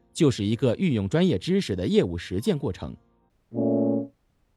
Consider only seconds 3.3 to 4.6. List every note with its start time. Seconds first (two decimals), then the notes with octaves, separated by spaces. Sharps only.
3.54 A#2 A3 C#4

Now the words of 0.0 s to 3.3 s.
就是一个运用专业知识的业务实践过程，